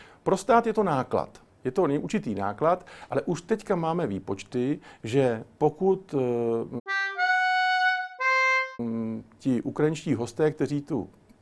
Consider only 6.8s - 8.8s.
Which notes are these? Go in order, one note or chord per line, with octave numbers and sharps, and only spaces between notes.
G4
F#5
C5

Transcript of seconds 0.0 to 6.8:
Pro stát je to náklad. Je to určitý náklad, ale už teďka máme výpočty, že pokud uh,